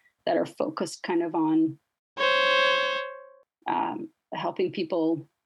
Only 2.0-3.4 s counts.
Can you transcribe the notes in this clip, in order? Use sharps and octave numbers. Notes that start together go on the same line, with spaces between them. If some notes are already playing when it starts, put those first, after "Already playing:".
C5 C#5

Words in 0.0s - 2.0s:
that are focused kind of on